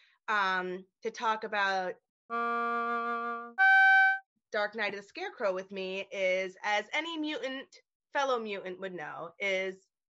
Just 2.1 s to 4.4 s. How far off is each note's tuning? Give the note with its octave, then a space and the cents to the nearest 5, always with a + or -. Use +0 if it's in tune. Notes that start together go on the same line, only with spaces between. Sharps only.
A#3 +10
G5 -30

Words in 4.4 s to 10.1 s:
Dark Night of the Scarecrow with me is, as any mutant, fellow mutant would know, is